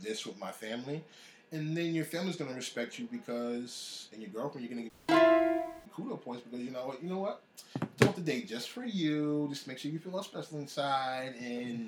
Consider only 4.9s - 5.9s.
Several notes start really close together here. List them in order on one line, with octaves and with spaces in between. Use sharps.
E4 F5 F4 E5